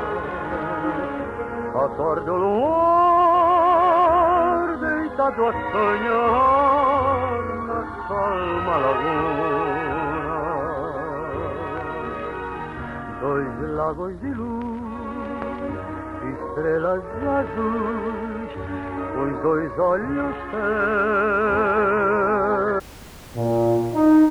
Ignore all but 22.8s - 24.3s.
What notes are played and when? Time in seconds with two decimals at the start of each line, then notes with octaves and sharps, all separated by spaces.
23.37 A#2
23.95 D#4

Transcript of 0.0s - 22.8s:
Acorda o luar deitado a sonhar na calma laguna. Dois lagos de luz, estrelas azuis, os dois olhos teus.